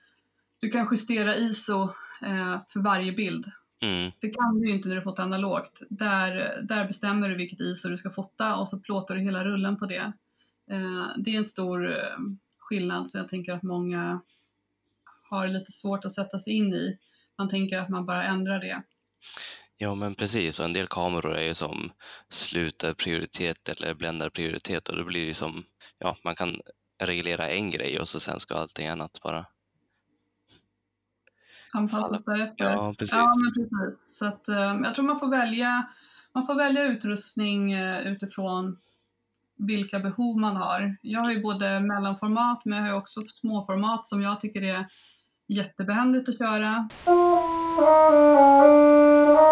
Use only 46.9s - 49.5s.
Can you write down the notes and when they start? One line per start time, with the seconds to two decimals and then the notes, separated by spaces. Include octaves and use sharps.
47.07 F4
47.33 E4
47.78 D4
47.84 D#4
48.09 D4
48.34 C#4
48.60 D4
49.26 D4
49.35 D#4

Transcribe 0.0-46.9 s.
du kan justera ISO eh, för varje bild. mm, Det kan du ju inte när du fotar analogt. Där, där bestämmer du vilket ISO du ska fota och så plåtar du hela rullen på det. Eh, det är en stor eh, skillnad så jag tänker att många har lite svårt att sätta sig in i. Man tänker att man bara ändrar det. Ja men precis. Och en del kameror är ju som slutar prioritet eller bländar prioritet och då blir det som, ja man kan reglera en grej och så sen ska allting annat bara, Anpassas därefter. ja precis. Ja, men precis. Så att, eh, jag tror man får välja, man får välja utrustning eh, utifrån vilka behov man har. Jag har ju både mellanformat men jag har ju också småformat som jag tycker är jättebehändigt att köra.